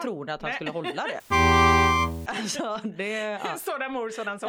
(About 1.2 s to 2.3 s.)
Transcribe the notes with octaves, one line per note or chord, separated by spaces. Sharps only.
E2 G4 C6 D6